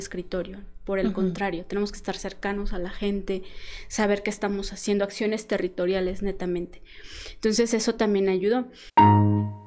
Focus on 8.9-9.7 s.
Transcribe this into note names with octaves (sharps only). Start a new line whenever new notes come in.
G#2 A#5